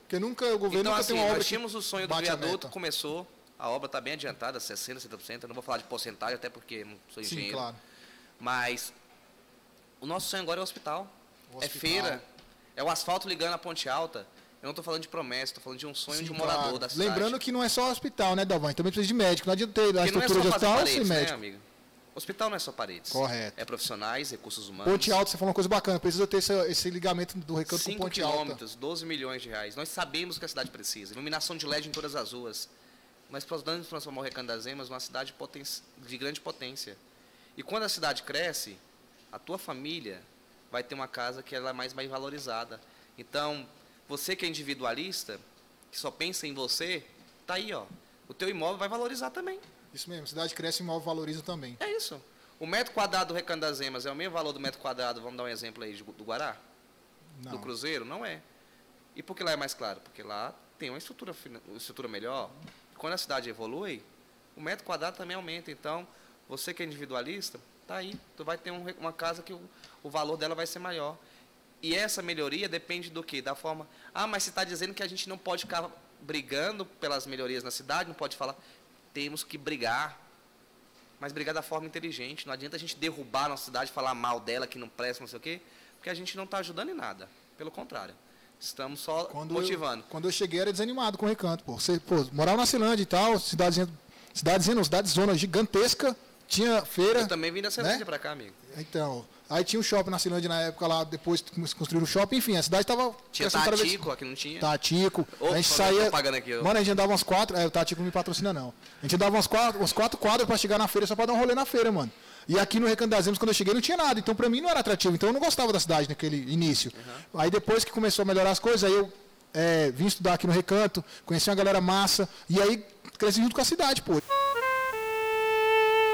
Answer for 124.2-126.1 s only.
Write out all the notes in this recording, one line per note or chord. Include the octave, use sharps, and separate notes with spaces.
C#5
A#4
C5
A4